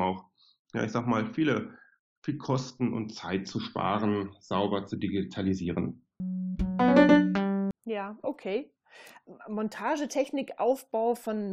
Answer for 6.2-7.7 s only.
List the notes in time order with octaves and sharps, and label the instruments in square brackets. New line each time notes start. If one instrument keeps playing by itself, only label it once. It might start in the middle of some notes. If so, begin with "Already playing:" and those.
Already playing: [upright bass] F#3
F#3
[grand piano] B3
C#4
D4
D4
[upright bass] G3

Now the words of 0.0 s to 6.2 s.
auch, ja, ich sag mal, viele, viel Kosten und Zeit zu sparen, sauber zu digitalisieren.